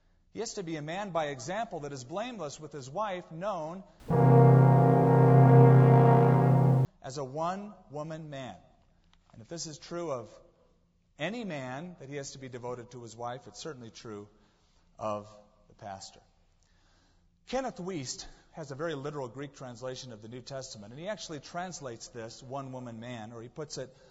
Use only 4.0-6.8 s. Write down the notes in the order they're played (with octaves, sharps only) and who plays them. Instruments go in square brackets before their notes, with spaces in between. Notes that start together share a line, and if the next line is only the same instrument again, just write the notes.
[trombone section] G#1 A3 A#3 [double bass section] C3 [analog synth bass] E3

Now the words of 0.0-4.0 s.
He has to be a man by example that is blameless with his wife, known